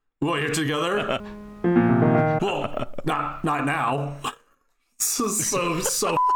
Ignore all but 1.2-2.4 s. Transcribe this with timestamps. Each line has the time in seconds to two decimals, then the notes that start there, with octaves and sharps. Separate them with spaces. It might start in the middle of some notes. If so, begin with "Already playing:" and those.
Already playing: G#3
1.64 F3
1.76 A#2
1.89 C3
2.02 D#3
2.15 D#3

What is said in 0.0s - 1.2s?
Well, you're together?